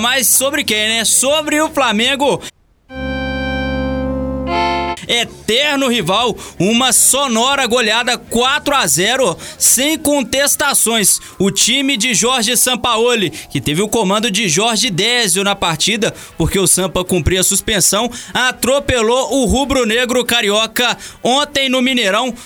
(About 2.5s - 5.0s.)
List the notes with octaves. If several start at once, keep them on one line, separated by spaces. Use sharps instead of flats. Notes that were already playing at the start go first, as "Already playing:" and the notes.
C#2 C4 G5
F4 A4